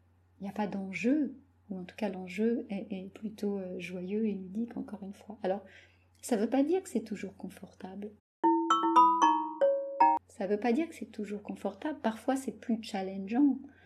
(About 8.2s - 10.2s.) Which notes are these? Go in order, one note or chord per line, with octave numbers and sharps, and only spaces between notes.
E4
C#6 E6
E4
B5 D#6
D#4 A#5 C#6
C#5
D#4 G5 A#5